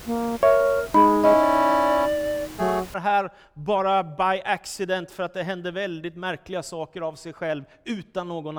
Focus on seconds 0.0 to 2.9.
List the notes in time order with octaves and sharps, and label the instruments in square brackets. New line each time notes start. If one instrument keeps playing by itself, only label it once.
[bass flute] A#3
[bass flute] A#4 [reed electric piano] C#5 [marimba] E5
[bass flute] G#3 [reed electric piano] D#4 [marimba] B5
[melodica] C#4 E4 [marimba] D#5
[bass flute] D5
[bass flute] F#3 [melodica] A3 G#4